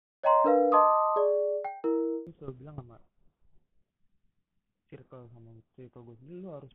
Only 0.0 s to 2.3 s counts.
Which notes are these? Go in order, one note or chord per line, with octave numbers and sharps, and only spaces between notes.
C#5 D#5 G5 A#5 C6
D4 A#4 B4 F5
D#5 A5 C6 D6 D#6
G#4 D5
G5
E4 A#4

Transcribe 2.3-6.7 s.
gue selalu bilang sama circle sama circle gue sendiri lu harus